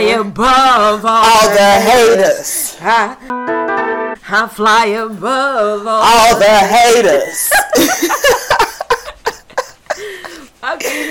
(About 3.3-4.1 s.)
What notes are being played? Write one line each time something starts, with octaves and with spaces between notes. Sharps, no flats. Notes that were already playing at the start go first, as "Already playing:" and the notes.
Already playing: B3 B4 G5
E4 A4
G4
A3 A4